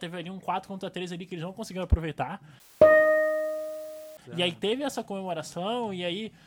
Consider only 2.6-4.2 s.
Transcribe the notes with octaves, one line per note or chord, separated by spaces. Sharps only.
D#5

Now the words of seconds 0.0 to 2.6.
Teve ali um 4 contra 3 ali que eles não conseguiram aproveitar.